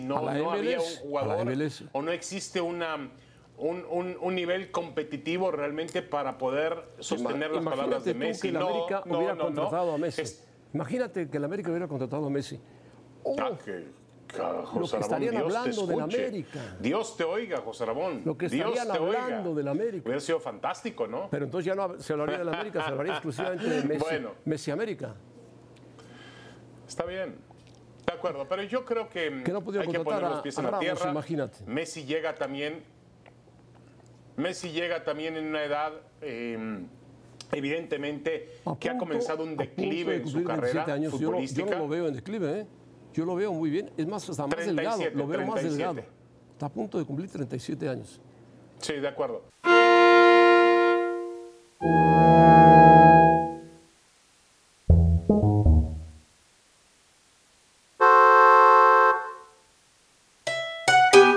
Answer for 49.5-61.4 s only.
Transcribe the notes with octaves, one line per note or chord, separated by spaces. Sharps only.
F4 A#4
D#2 E3 G#5
E2
G#3
G#2
D#2
F#4 A4 C5
E5
F#5
B3 G4 G#5